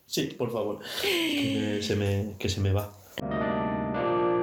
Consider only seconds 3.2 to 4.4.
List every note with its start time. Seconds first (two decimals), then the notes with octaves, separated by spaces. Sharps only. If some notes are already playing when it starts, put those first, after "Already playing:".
Already playing: D2 C3 G3 A#3
3.31 D#4 D#5
3.41 D4 D5
3.95 A#2 F3 A#3 D4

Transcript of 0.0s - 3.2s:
Sí, por favor. Que, me- se, me, que se me va.